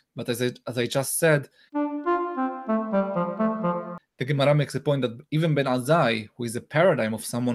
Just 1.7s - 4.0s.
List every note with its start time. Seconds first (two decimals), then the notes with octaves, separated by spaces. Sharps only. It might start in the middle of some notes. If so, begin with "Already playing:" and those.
1.75 D4
2.06 F4
2.37 C4
2.68 A3
2.93 G3
3.16 F3
3.39 A3
3.63 F3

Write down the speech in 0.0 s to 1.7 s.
but as I, as I just said